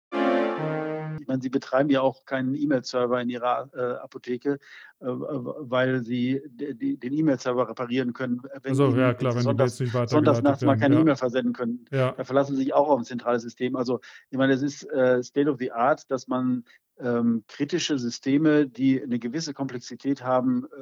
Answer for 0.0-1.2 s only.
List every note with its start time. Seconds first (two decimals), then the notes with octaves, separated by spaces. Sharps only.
0.11 A3 C4 C#4 F4 D5
0.57 D#3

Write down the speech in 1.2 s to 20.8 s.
Ich meine, Sie betreiben ja auch keinen E-Mail-Server in Ihrer äh, Apotheke, äh, weil Sie die, den E-Mail-Server reparieren können. Wenn also Sie, ja, klar, wenn, wenn Sie nicht Sonntags nachts mal keine ja. E-Mail versenden können. Ja. Da verlassen Sie sich auch auf ein zentrales System. Also ich meine, es ist äh, State of the Art, dass man ähm, kritische Systeme, die eine gewisse Komplexität haben,